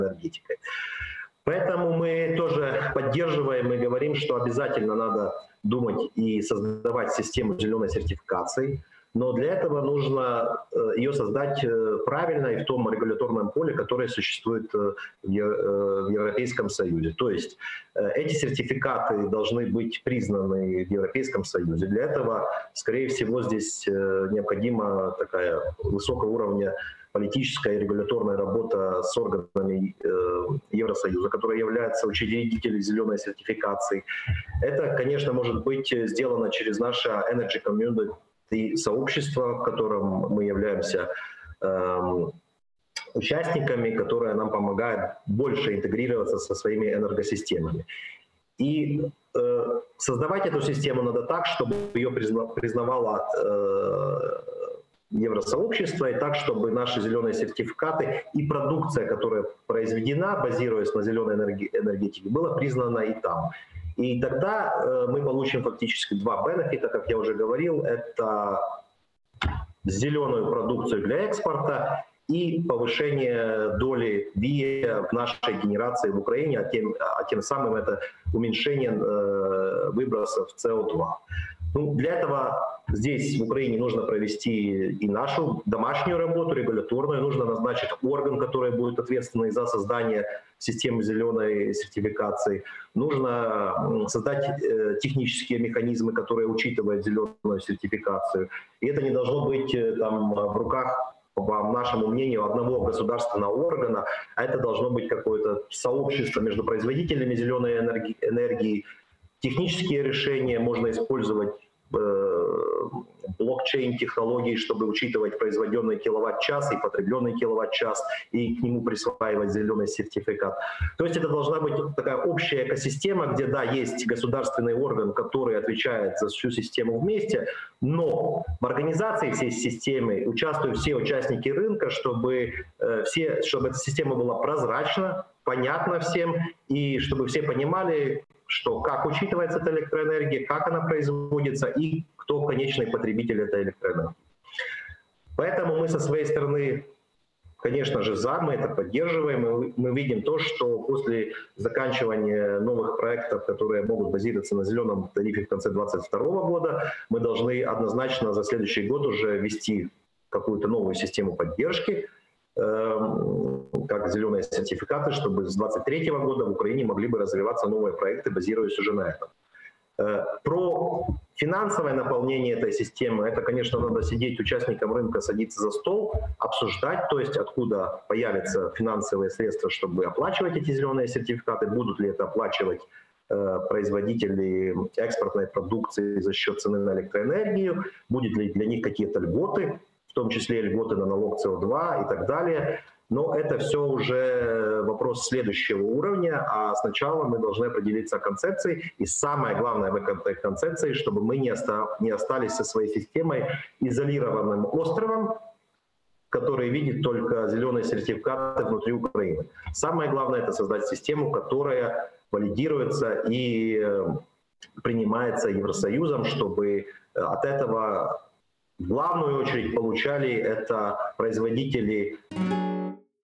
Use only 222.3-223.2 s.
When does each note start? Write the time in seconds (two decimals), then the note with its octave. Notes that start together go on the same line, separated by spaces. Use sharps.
222.31 D#4
222.36 F#3
222.41 A#3
222.46 D4
222.51 G#4